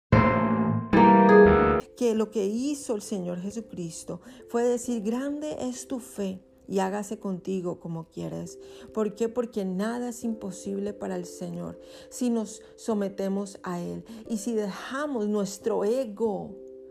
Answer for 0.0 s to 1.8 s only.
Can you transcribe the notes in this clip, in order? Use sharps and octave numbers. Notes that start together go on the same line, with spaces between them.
A2 E3 A#3 C5
E3 G3 A#3
G#4
D2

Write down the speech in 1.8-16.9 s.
que lo que hizo el Señor Jesucristo fue decir, grande es tu fe y hágase contigo como quieres. ¿Por qué? Porque nada es imposible para el Señor si nos sometemos a Él y si dejamos nuestro ego